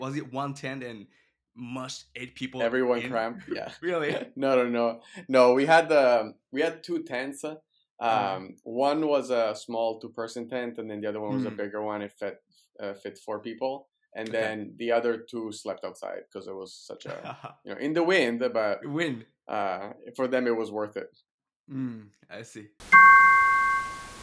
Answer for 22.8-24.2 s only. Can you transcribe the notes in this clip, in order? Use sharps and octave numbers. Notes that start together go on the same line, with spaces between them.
C#6 G6 C7